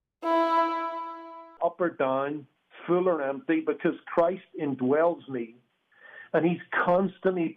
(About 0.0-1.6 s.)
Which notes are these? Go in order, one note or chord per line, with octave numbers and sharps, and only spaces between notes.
E4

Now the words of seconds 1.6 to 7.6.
up or down, full or empty, because Christ indwells me and he's constantly